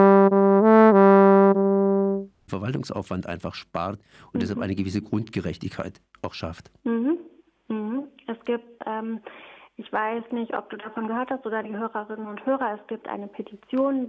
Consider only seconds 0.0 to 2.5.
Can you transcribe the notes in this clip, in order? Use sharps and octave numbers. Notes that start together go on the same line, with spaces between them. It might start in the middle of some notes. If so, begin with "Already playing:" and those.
Already playing: G3
G3
A3
G3
G3